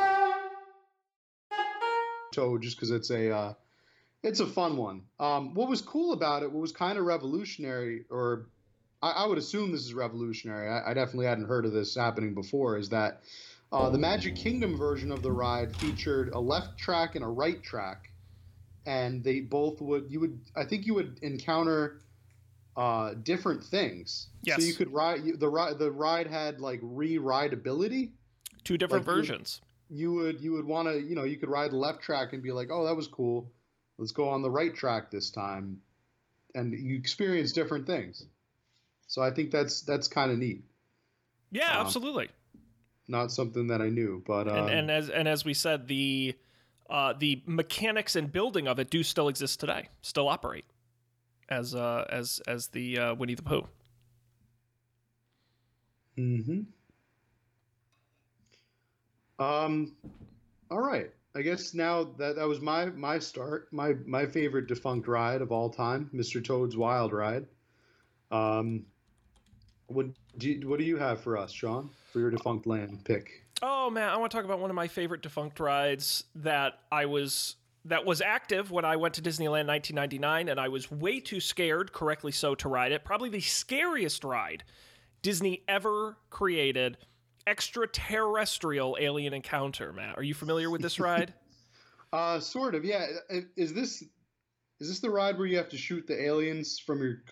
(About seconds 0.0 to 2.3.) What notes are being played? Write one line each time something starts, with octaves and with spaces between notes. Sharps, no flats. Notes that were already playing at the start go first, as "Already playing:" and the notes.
Already playing: G4
G#4
A#4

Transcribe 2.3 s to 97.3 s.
Toad, just because it's a uh, it's a fun one. Um, what was cool about it, what was kind of revolutionary, or I, I would assume this is revolutionary. I, I definitely hadn't heard of this happening before. Is that uh, the Magic Kingdom version of the ride featured a left track and a right track, and they both would you would I think you would encounter uh, different things. Yes. So you could ride you, the ride. The ride had like re-rideability. Two different Like, versions. You would you would want to you know you could ride the left track and be like, oh that was cool. Let's go on the right track this time, and you experience different things. So I think that's that's kind of neat. Yeah, um, absolutely. Not something that I knew, but um, and, and as and as we said, the uh, the mechanics and building of it do still exist today, still operate as uh, as as the uh, Winnie the Pooh. Um, all right. I guess now that that was my my start, my my favorite defunct ride of all time, Mr. Toad's Wild Ride. Um, what do you, what do you have for us, Sean, for your defunct land pick? Oh man, I want to talk about one of my favorite defunct rides that I was that was active when I went to Disneyland 1999, and I was way too scared, correctly so, to ride it. Probably the scariest ride Disney ever created. Extraterrestrial alien encounter. Matt, are you familiar with this ride? Uh, sort of, yeah. Is this is this the ride where you have to shoot the aliens from your